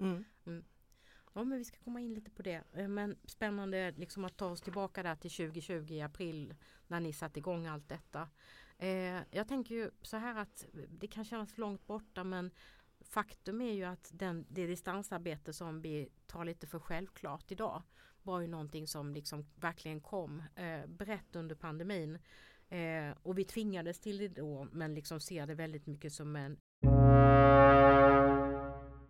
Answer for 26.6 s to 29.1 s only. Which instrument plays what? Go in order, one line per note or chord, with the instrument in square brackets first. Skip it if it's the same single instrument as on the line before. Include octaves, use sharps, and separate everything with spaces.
[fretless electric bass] B1 [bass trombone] C#3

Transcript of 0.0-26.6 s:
Mm. Mm. Ja men vi ska komma in lite på det. Eh, men spännande liksom att ta oss tillbaka där till 2020 i april när ni satte igång allt detta. Eh, jag tänker ju så här att det kan kännas långt borta men faktum är ju att den, det distansarbete som vi tar lite för självklart idag var ju någonting som liksom verkligen kom eh, brett under pandemin. Eh, och vi tvingades till det då men liksom ser det väldigt mycket som en